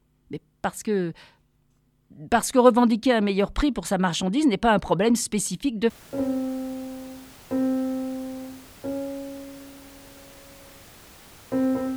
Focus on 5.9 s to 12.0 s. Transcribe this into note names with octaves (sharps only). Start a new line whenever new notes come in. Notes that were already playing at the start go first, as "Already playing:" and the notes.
C#4
C4
C4
C#4
C4
C4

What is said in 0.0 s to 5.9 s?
Mais parce que parce que revendiquer un meilleur prix pour sa marchandise n'est pas un problème spécifique de